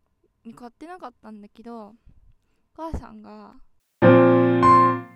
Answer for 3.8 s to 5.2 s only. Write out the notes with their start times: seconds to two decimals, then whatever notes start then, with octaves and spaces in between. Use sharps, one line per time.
4.02 A#2 F3 C4
4.63 C6